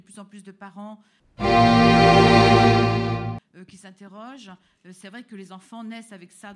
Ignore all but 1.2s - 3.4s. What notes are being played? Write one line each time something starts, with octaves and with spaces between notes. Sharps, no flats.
A1 A#2 F4 G4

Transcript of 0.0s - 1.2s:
plus en plus de parents